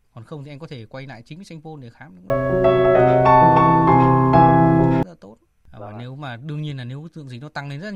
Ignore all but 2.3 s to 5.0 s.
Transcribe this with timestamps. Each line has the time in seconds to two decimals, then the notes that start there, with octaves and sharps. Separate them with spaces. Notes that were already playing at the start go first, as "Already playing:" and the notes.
Already playing: C3 C#5 E5
2.49 F#3
2.64 C#5 E5
2.85 E5
2.95 C3 D#5 F#5
3.25 A5 C#6
3.41 E3
3.56 A5 C#6
3.87 C3 G#5 C6
4.33 E3 E5 G#5
4.79 C3